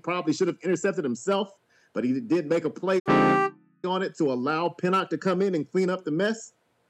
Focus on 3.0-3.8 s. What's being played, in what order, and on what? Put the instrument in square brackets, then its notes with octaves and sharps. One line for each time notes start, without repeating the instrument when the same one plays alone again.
[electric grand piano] D3 F3 G#3 C4 D#4 [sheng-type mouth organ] G4